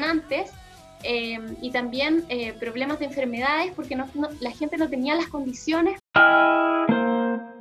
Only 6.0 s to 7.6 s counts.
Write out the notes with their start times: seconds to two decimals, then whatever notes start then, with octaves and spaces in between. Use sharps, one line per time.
6.16 E4 G#4 D#5 G5 F6
6.89 A#3 C5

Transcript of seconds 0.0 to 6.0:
antes. Y también problemas de enfermedades porque la gente no tenía las condiciones